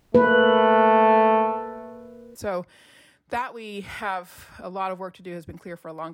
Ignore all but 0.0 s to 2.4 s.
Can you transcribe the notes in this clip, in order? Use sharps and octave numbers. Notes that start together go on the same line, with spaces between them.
A3 A#3 B4